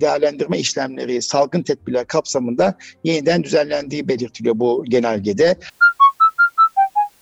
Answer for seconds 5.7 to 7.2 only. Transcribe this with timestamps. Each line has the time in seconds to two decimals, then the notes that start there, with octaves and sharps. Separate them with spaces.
5.81 F6
6.00 C#6
6.20 E6
6.39 F6
6.58 E6
6.77 G5
6.96 G#5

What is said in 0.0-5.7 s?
değerlendirme işlemleri salgın tedbirler kapsamında yeniden düzenlendiği belirtiliyor bu genelgede.